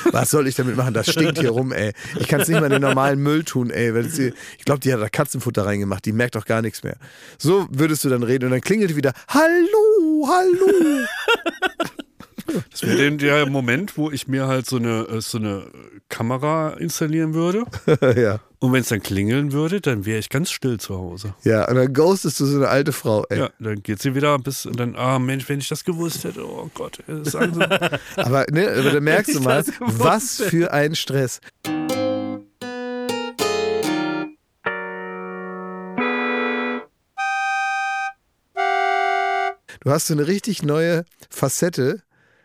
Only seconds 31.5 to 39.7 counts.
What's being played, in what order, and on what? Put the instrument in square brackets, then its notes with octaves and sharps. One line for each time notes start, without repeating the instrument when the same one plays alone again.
[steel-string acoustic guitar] E2 D#3
G#2 C4
B3
A#4 G#5
F#2 A3 F4 G#4 A4 D#5
D#3 F#3 G3 F4
[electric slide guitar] F#3 A#4 D5
[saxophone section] F2 D3 B4 [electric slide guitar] B3 G#4
[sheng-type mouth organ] G5 D#6
G4 F5 F#5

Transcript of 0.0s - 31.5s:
Was soll ich damit machen? Das stinkt hier rum, ey. Ich kann es nicht mal in den normalen Müll tun, ey. Ich glaube, die hat da Katzenfutter reingemacht, die merkt doch gar nichts mehr. So würdest du dann reden und dann klingelt wieder, hallo, hallo. Das wäre der Moment, wo ich mir halt so eine, äh, so eine Kamera installieren würde. ja. Und wenn es dann klingeln würde, dann wäre ich ganz still zu Hause. Ja, und dann ghostest du so eine alte Frau, ey. Ja, dann geht sie wieder bis und dann, ah Mensch, wenn ich das gewusst hätte, oh Gott, sagen Sie. Aber, ne, aber da merkst du mal, was für ein Stress.